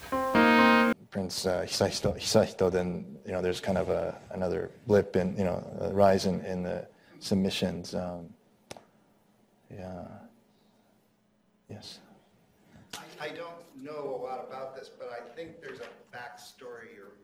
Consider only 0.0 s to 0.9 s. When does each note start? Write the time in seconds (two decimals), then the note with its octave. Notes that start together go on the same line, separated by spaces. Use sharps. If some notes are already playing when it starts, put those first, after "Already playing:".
0.12 C4
0.35 A#3 D#4
0.58 C4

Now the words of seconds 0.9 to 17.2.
Prince uh, Hisahito, Hisahito, then, you know, there's kind of a, another blip in, you know, a rise in, in the submissions. Um, yeah. Yes. I, I don't know a lot about this, but I think there's a backstory you're